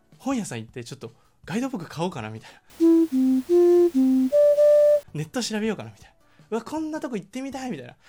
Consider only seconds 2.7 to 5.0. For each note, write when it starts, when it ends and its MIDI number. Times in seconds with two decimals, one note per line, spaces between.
2.80 3.03 64
3.12 3.39 60
3.49 3.86 65
3.94 4.26 60
4.32 4.55 74
4.56 4.95 74